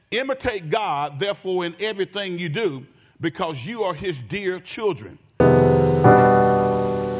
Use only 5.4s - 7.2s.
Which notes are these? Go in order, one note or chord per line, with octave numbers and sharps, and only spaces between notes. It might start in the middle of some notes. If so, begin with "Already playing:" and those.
Already playing: F2 C3 D#3 G#3 B3
B2 G3 B3 D4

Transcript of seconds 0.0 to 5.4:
Imitate God, therefore, in everything you do, because you are his dear children.